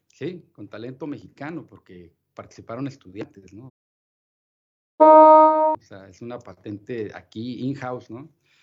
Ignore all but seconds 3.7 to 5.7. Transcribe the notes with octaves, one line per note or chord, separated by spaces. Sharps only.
D#4